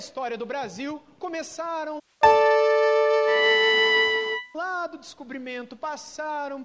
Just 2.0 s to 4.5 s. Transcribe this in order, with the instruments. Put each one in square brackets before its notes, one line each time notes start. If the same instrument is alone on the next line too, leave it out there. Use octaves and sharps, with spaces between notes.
[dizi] A4 [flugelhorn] D5 [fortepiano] A5
[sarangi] B5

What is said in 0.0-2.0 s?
história do Brasil, começaram